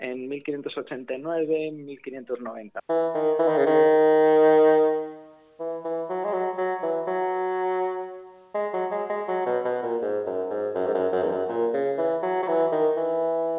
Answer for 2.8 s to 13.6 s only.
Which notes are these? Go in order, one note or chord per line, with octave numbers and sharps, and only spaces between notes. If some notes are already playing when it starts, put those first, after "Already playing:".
E3
D#3
E3
D#3
C#3
D#3
E3
E3
F#3
G#3
F#3
F#3
E3
F#3
G#3
F#3
G#3
G#3
F#3
B2
B2
A#2
G#2
F#2
G#2
F#2
G#2
F#2
F#2
E2
F#2
A#2
C#3
E3
F#3
F#3
E3
D#3
E3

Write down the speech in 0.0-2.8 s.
en 1589, 1590